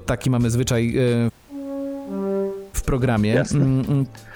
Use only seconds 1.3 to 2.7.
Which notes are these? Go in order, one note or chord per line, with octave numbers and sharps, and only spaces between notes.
C#4
G3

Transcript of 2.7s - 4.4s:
w programie. Jasne. Mm,